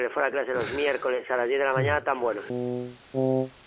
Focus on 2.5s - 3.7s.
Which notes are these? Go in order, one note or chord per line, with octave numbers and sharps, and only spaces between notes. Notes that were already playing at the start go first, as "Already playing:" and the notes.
Already playing: B2
C3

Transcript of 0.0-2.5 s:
le fuera a clase los miércoles a las 10 de la mañana tan bueno.